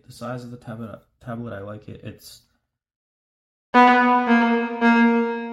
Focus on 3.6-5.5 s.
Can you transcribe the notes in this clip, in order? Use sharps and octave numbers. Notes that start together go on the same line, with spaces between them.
B3
A#3
A#3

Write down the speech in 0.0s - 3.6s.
The size of the tablet, tablet, I like it. It's.